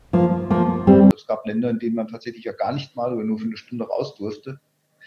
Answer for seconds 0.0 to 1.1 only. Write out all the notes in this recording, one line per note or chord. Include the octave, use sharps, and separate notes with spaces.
F3 A#3
F3 A#3
G3 C4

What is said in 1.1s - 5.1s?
Es gab Länder, in denen man tatsächlich ja gar nicht mal oder nur für eine Stunde raus durfte.